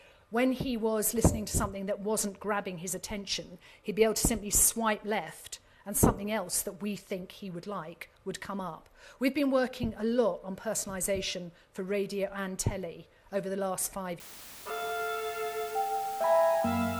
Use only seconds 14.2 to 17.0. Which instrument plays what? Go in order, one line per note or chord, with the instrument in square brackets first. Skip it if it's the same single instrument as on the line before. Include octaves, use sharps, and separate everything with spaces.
[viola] A4 F5
[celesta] G5
[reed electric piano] E5 B5 [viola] G#5 A#5
[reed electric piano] F#2 A#3 [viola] E5 F5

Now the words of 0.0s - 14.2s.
when he was listening to something that wasn't grabbing his attention, he'd be able to simply swipe left and something else that we think he would like would come up. We've been working a lot on personalization for radio and telly over the last five